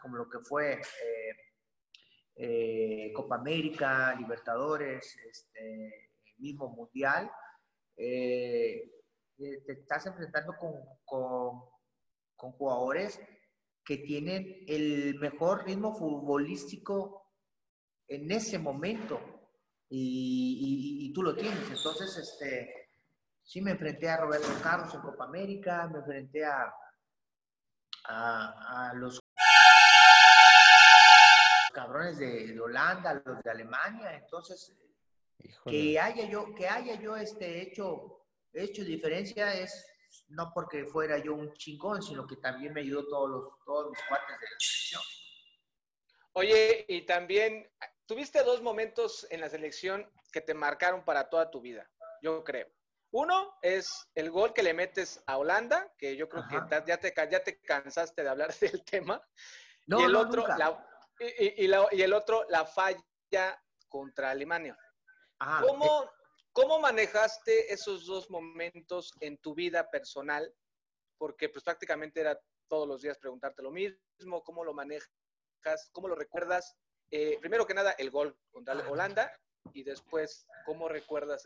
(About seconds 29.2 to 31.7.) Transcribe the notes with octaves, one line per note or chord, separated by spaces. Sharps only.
F#5 G#5 A5 F6 G6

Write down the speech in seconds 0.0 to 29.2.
como lo que fue eh, eh, Copa América, Libertadores, este, mismo Mundial, eh, eh, te estás enfrentando con, con jugadores que tienen el mejor ritmo futbolístico en ese momento y, y- y tú lo tienes. Entonces, este, sí me enfrenté a Roberto Carlos en Copa América, me enfrenté a, a, a los